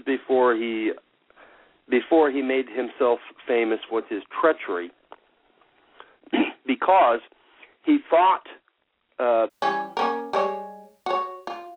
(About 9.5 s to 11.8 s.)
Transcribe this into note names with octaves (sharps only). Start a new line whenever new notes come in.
E3 G3 C#4
A#3 C#4 A#4
G3 G#3 C#5
F#4 C#5
F4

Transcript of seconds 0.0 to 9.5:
before he before he made himself famous with his treachery, because he fought uh,